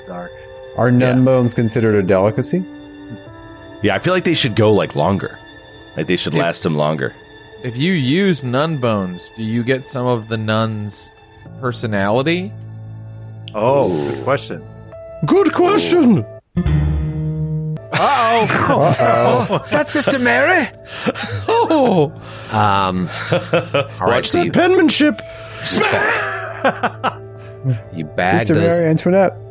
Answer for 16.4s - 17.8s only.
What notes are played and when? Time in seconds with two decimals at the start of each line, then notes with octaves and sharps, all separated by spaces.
16.57 F3
16.66 D2 D3 D#3